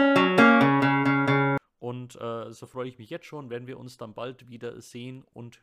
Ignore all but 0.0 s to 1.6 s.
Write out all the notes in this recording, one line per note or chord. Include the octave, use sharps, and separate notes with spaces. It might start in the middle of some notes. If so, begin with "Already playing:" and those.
Already playing: C#4
F#3
A#3 C#4
C#3
C#3
C#3
C#3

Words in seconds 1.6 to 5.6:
Und äh, so freue ich mich jetzt schon, wenn wir uns dann bald wieder sehen und